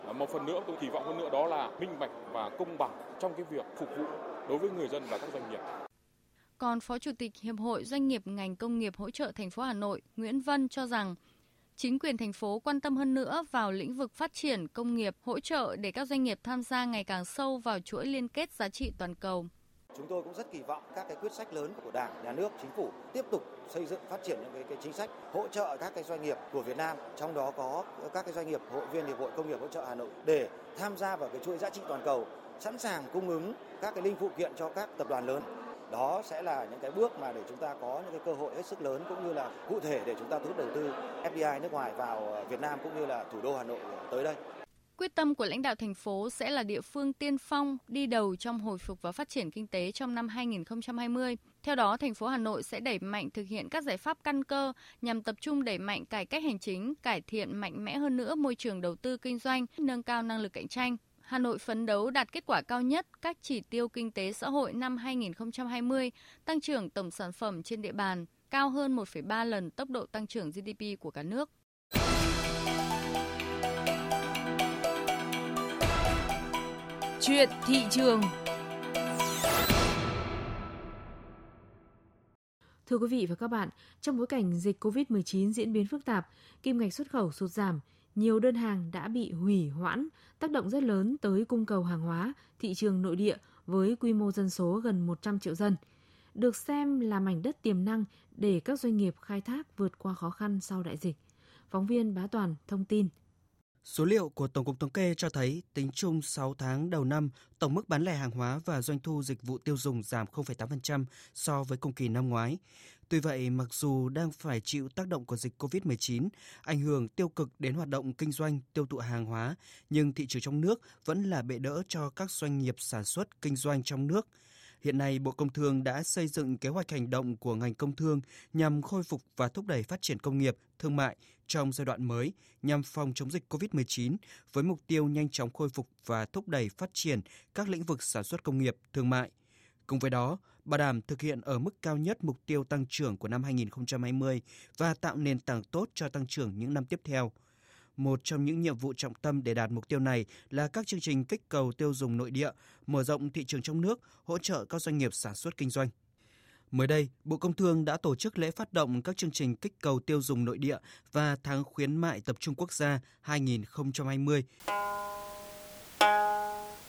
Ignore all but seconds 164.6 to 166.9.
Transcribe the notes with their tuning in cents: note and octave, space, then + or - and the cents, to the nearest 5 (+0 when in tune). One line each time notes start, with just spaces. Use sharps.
G#3 -30
G#3 +5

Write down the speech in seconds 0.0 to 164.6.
Một phần nữa tôi kỳ vọng hơn nữa đó là minh bạch và công bằng trong cái việc phục vụ đối với người dân và các doanh nghiệp. Còn Phó Chủ tịch Hiệp hội Doanh nghiệp ngành công nghiệp hỗ trợ thành phố Hà Nội Nguyễn Vân cho rằng, chính quyền thành phố quan tâm hơn nữa vào lĩnh vực phát triển công nghiệp hỗ trợ để các doanh nghiệp tham gia ngày càng sâu vào chuỗi liên kết giá trị toàn cầu. Chúng tôi cũng rất kỳ vọng các cái quyết sách lớn của Đảng, Nhà nước, Chính phủ tiếp tục xây dựng phát triển những cái, cái chính sách hỗ trợ các cái doanh nghiệp của Việt Nam, trong đó có các cái doanh nghiệp hội viên Hiệp hội Công nghiệp hỗ trợ Hà Nội để tham gia vào cái chuỗi giá trị toàn cầu, sẵn sàng cung ứng các cái linh phụ kiện cho các tập đoàn lớn đó sẽ là những cái bước mà để chúng ta có những cái cơ hội hết sức lớn cũng như là cụ thể để chúng ta thu hút đầu tư FDI nước ngoài vào Việt Nam cũng như là thủ đô Hà Nội tới đây. Quyết tâm của lãnh đạo thành phố sẽ là địa phương tiên phong đi đầu trong hồi phục và phát triển kinh tế trong năm 2020. Theo đó, thành phố Hà Nội sẽ đẩy mạnh thực hiện các giải pháp căn cơ nhằm tập trung đẩy mạnh cải cách hành chính, cải thiện mạnh mẽ hơn nữa môi trường đầu tư kinh doanh, nâng cao năng lực cạnh tranh. Hà Nội phấn đấu đạt kết quả cao nhất các chỉ tiêu kinh tế xã hội năm 2020, tăng trưởng tổng sản phẩm trên địa bàn cao hơn 1,3 lần tốc độ tăng trưởng GDP của cả nước. Chuyện thị trường Thưa quý vị và các bạn, trong bối cảnh dịch COVID-19 diễn biến phức tạp, kim ngạch xuất khẩu sụt giảm, nhiều đơn hàng đã bị hủy hoãn, tác động rất lớn tới cung cầu hàng hóa, thị trường nội địa với quy mô dân số gần 100 triệu dân. Được xem là mảnh đất tiềm năng để các doanh nghiệp khai thác vượt qua khó khăn sau đại dịch. Phóng viên Bá Toàn thông tin. Số liệu của Tổng cục Thống kê cho thấy tính chung 6 tháng đầu năm, tổng mức bán lẻ hàng hóa và doanh thu dịch vụ tiêu dùng giảm 0,8% so với cùng kỳ năm ngoái. Tuy vậy, mặc dù đang phải chịu tác động của dịch COVID-19, ảnh hưởng tiêu cực đến hoạt động kinh doanh, tiêu thụ hàng hóa, nhưng thị trường trong nước vẫn là bệ đỡ cho các doanh nghiệp sản xuất kinh doanh trong nước. Hiện nay, Bộ Công Thương đã xây dựng kế hoạch hành động của ngành công thương nhằm khôi phục và thúc đẩy phát triển công nghiệp, thương mại trong giai đoạn mới nhằm phòng chống dịch COVID-19 với mục tiêu nhanh chóng khôi phục và thúc đẩy phát triển các lĩnh vực sản xuất công nghiệp, thương mại. Cùng với đó, bảo đảm thực hiện ở mức cao nhất mục tiêu tăng trưởng của năm 2020 và tạo nền tảng tốt cho tăng trưởng những năm tiếp theo– một trong những nhiệm vụ trọng tâm để đạt mục tiêu này là các chương trình kích cầu tiêu dùng nội địa, mở rộng thị trường trong nước, hỗ trợ các doanh nghiệp sản xuất kinh doanh. Mới đây, Bộ Công Thương đã tổ chức lễ phát động các chương trình kích cầu tiêu dùng nội địa và tháng khuyến mại tập trung quốc gia 2020